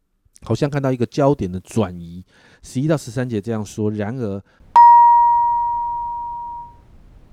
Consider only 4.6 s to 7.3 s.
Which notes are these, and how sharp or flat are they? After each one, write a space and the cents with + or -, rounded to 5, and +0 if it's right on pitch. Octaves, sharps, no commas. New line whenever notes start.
A#5 +30